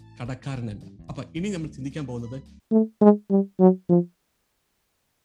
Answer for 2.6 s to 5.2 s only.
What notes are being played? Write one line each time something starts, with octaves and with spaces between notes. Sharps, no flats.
A3
G#3
G3
F#3
F3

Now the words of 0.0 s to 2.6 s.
കടക്കാരനല്ല. അപ്പൊ ഇനി നമ്മൾ ചിന്തിക്കാൻ പോകുന്നത്